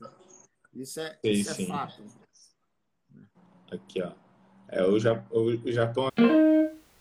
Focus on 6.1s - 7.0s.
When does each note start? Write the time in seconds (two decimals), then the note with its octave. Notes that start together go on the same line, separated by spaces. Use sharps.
6.18 A#3
6.24 C5
6.29 D#4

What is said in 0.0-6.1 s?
né? Isso é, sim, isso é sim. fato. Aqui, ó. É, o, Japão